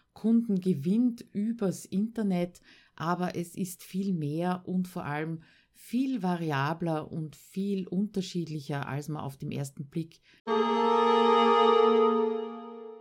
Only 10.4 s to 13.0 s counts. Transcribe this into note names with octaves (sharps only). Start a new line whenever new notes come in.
A#3 G#4 A4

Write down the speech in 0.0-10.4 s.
Kunden gewinnt übers Internet, aber es ist viel mehr und vor allem viel variabler und viel unterschiedlicher, als man auf den ersten Blick